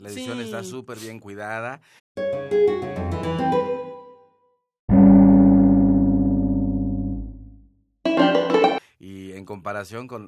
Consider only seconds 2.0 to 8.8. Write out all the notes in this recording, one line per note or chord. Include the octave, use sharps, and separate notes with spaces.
C#5
C#3
G#4
F#4
C#3
F2
E3
E3
C4
B4
G#1 G3 C#4
E4
F3 D4 G4
B4
E4 A4
G5